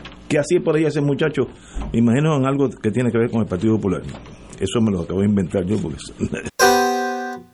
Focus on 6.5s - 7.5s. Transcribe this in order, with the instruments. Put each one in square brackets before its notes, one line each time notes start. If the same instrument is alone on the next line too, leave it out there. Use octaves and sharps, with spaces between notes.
[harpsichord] B3 G4 B4 C5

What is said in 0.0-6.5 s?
¿qué hacía por ahí ese muchacho? Imagino en algo que tiene que ver con el Partido Popular. Eso me lo acabo de inventar yo, porque,